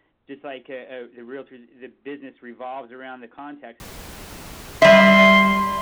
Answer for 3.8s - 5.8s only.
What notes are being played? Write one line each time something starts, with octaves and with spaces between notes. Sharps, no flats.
G3 E5 C6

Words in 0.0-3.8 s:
just like uh, uh, the realtor, the business revolves around the contacts.